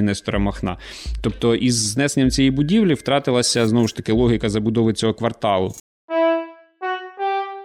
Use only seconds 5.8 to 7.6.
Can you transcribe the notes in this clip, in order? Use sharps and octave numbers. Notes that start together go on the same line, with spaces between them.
E4
F#4
G4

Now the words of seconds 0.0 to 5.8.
Нестора Махна. Тобто, із знесенням цієї будівлі втратилася знову ж таки логіка забудови цього кварталу.